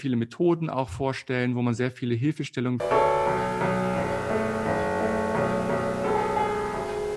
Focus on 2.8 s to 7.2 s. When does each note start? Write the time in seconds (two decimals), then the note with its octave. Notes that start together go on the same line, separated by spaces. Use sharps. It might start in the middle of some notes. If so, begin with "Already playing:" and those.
Already playing: D2 B4 D5
2.91 D2 A4 C#5
3.26 B1
3.61 B1
3.95 F#1
4.30 A3
4.65 F#1
5.00 A3
5.35 B1
5.69 B1
6.04 C#2 A4
6.15 G#4
6.36 G#3 G#4
6.74 D2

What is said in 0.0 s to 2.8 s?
viele Methoden auch vorstellen, wo man sehr viele Hilfestellungen